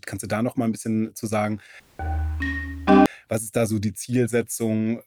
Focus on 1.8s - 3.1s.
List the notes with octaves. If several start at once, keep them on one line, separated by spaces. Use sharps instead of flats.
D#2
C#4 A#6
G3 C4 D4 G4 D#5 G5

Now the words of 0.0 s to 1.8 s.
Kannst du da noch mal ein bisschen zu sagen,